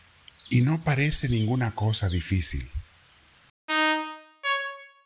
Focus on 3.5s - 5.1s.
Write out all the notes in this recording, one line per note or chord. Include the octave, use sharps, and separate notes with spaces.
D#4
C#5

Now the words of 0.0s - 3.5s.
y no parece ninguna cosa difícil